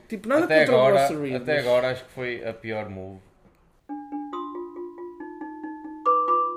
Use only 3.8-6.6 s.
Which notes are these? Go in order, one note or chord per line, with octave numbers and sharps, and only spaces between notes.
D4
D4
F4 C6 D#6
F4
F4
F4
D#4
D#4
D#4
D#4
B4 B5 D6
F4 B5 D6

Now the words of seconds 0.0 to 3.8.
Tipo, nada Até contra o agora, Bronson Reed. até mas- agora acho que foi a pior move